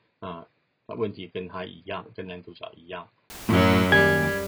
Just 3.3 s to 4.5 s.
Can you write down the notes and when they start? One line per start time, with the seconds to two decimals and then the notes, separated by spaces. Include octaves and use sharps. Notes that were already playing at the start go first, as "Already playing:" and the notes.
3.49 F#2 A2 F#3
3.92 D#2 G3 G4 G#5 G#6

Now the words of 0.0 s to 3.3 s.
啊，那问题跟他一样，跟男主角一样